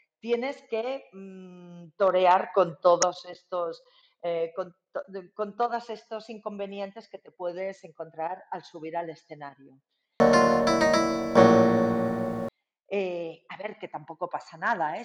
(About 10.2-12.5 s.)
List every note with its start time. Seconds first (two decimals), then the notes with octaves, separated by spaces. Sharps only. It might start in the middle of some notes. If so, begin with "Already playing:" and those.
Already playing: D#2 D3 F#3 A3
10.33 F4
10.67 E4
10.81 D#4
10.94 E4
11.36 A#1 A2 F#3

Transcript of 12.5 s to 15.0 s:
Eh, a ver, que tampoco pasa nada, ¿eh?